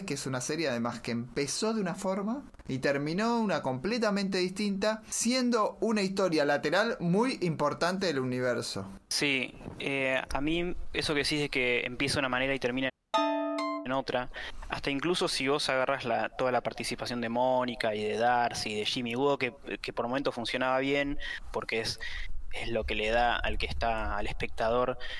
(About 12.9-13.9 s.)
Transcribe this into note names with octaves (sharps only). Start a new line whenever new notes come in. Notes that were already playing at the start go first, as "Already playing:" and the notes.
D4 D#5 E5 A5 D#6
C6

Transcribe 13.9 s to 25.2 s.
en otra, hasta incluso si vos agarras toda la participación de Mónica y de Darcy y de Jimmy Woo, que, que por momento funcionaba bien, porque es es lo que le da al que está al espectador,